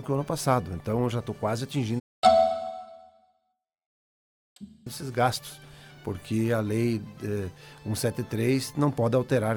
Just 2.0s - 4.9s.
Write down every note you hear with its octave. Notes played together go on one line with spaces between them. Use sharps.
E5 F#5 C#6